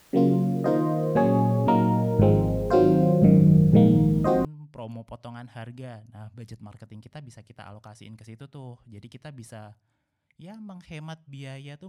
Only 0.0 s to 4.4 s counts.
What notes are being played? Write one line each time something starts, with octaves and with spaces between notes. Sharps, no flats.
C#3 F#3 A#3 F4
D#3 A#3 F4 C5 D#5
A#2 F#3 C#4 G#4 C#5
A#2 F#3 A#3 D#4 A#4
G#1 G#2 F3 G#3 C4
D#3 F#3 C4 F4 C5
G#1 F#2 D#3
A#1 G#2 D#3 A#3
F3 C4 F#4 C5 D#5